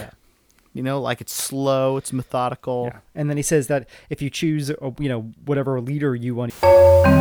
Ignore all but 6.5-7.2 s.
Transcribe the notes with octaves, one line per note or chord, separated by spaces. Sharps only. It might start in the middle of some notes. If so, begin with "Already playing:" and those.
F2 C#5
D#3 G3 C4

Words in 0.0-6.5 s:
Yeah. You know, like it's slow, it's methodical. Yeah. And then he says that if you choose, uh, you know, whatever leader you want